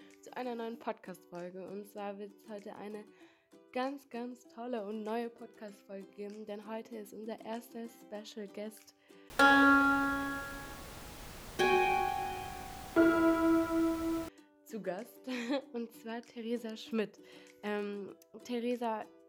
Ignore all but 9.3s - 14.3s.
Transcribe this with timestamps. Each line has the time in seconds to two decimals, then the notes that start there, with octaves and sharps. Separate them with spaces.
9.39 C#4
11.59 F#4 G5 G#5
12.96 E4 F6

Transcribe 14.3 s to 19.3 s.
zu Gast und zwar Theresa Schmidt. Ähm, Theresa